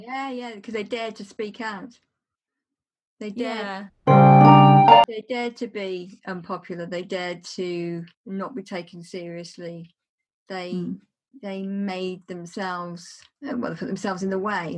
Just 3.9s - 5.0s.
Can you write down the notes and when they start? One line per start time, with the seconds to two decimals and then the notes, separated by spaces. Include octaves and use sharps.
4.07 C#3 G3 C5 G5
4.41 D4 A#5
4.88 D5 F5 A#5